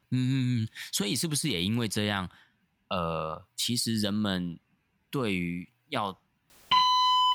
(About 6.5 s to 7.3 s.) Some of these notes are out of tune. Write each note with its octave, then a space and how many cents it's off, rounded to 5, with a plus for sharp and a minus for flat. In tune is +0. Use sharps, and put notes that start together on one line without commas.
B5 +30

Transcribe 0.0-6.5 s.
嗯嗯嗯。所以是不是也因为这样，呃，其实人们对于要